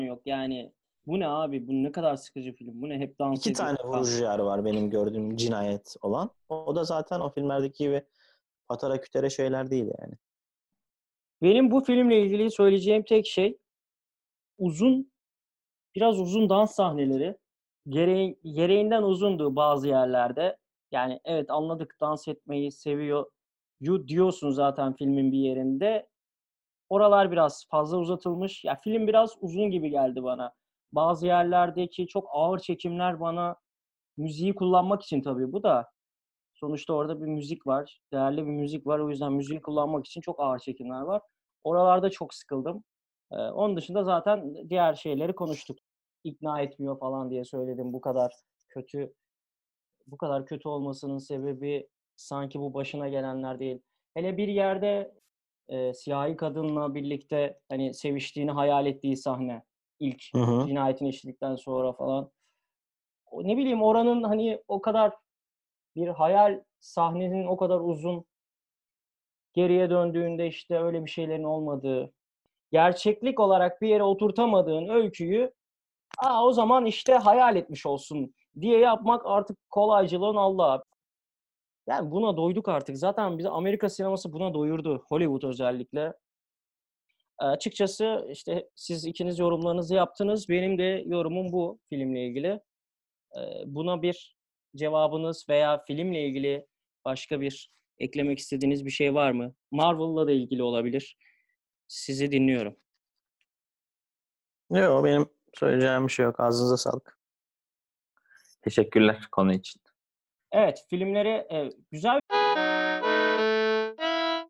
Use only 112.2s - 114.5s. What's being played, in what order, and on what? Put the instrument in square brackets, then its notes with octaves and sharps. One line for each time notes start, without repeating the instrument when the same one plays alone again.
[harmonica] G#4 B4
F#3 D#4
A3 D#4 B4
A3
E4 F5 B5